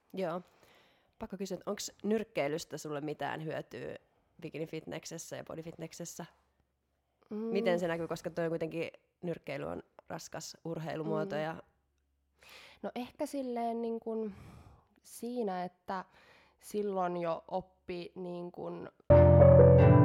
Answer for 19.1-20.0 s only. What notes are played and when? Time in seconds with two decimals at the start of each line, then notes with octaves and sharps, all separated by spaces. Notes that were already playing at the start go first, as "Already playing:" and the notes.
Already playing: F2 C3 F3 A#3 D4 D5
19.40 C#5
19.59 B4
19.78 A2 E3 A3 D4 G4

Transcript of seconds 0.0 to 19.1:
Joo. Pakko kysyä, onko nyrkkeilystä sulle mitään hyötyä bikini-fitneksessä ja bodyfitneksessä? Mm. Miten se näkyy, koska tuo kuitenkin nyrkkeily on raskas urheilumuoto. Mm. Ja... No ehkä silleen niin kun siinä, että silloin jo oppi niin kun